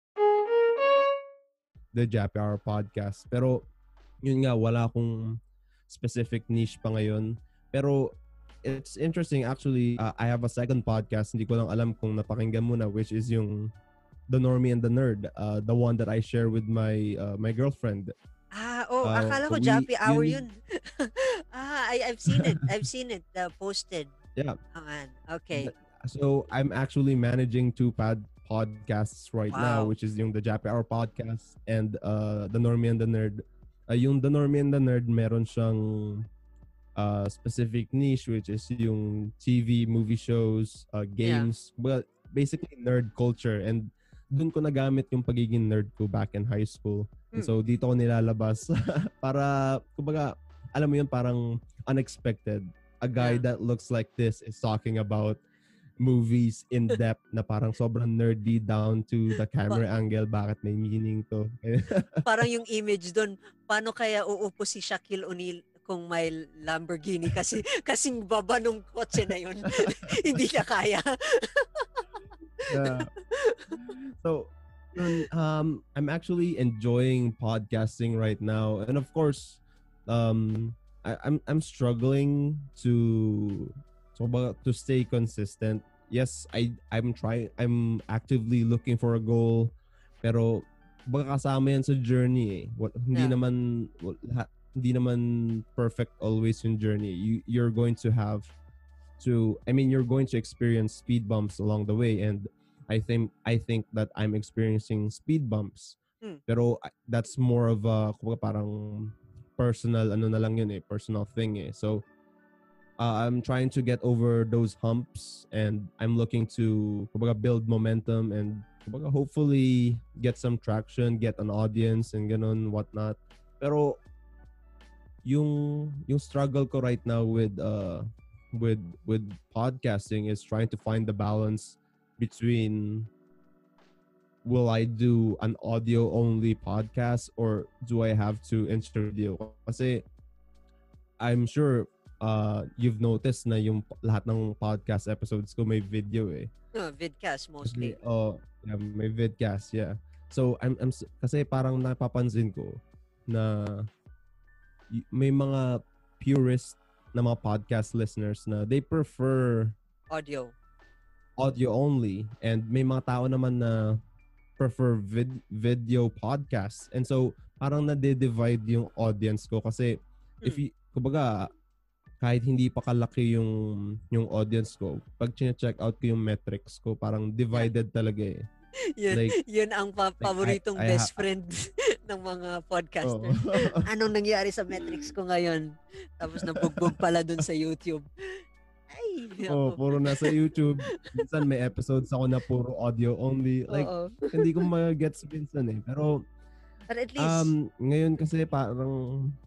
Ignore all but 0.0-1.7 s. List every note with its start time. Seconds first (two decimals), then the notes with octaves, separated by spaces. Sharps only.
0.17 G#4
0.48 A#4
0.79 C#5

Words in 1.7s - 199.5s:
The Jappy Hour podcast. Pero yun nga wala akong specific niche pa ngayon. Pero it's interesting actually uh, I have a second podcast. Hindi ko lang alam kung napakinggan mo na which is yung The Normie and the Nerd. Uh, the one that I share with my uh, my girlfriend Ah, oh, Uh, akala ko Jappy Hour yun- ah, I, I've seen it. I've seen it uh, posted. Yeah. Oh, man. Okay. So I'm actually managing two pod podcasts right now, which is yung the Jappy Hour podcast and uh, the Normy and the Nerd. Uh, yung the Normy and the Nerd, meron siyang uh, specific niche, which is yung TV, movie shows, uh, games. Well, basically nerd culture. And dun ko nagamit yung pagiging nerd ko back in high school. Hmm. so dito ko nilalabas para, kumbaga, alam mo yun, parang unexpected. A guy Yeah. that looks like this is talking about movies in depth na parang sobrang nerdy down to the camera angle. Bakit may meaning to? Parang yung image doon, paano kaya uupo si Shaquille O'Neal kung may Lamborghini kasi kasing baba nung kotse na yun. Hindi niya kaya. Yeah. So, um, I'm actually enjoying podcasting right now, and of course, um, I, I'm I'm struggling to ba- to stay consistent. Yes, I I'm trying. I'm actively looking for a goal, pero baka kasama yan sa journey eh. What, hindi Yeah. naman wal- ha- hindi naman perfect always yung journey. You you're going to have to I mean you're going to experience speed bumps along the way and I think I think that I'm experiencing speed bumps. Hmm. Pero that's more of a parang personal ano na lang yun eh, personal thing eh. So uh, I'm trying to get over those humps and I'm looking to kumbaga build momentum and kumbaga hopefully get some traction, get an audience and ganun whatnot. Pero yung yung struggle ko right now with uh with with podcasting is trying to find the balance between will I do an audio only podcast or do I have to interview kasi I'm sure uh you've noticed na yung lahat ng podcast episodes ko may video eh No, vidcast mostly. kasi, oh, yeah, may vidcast, yeah. So, I'm, I'm, kasi parang napapansin ko na may mga purist na mga podcast listeners na they prefer Audio. audio only and may mga tao naman na prefer vid- video podcast. And so, parang nade-divide yung audience ko kasi if you, kumbaga, kahit hindi pa kalaki yung yung audience ko, pag check out ko yung metrics ko, parang divided talaga eh. Yun, Like- yun ang pa- like, paboritong I- I best friend ng mga podcaster. Anong nangyari sa metrics ko ngayon? Tapos nabugbog pala dun sa YouTube. Ay, oh, ako. puro nasa YouTube. Minsan may episodes ako na puro audio only. Like, Oo. hindi ko ma-gets minsan eh. Pero, But at least, um, ngayon kasi parang,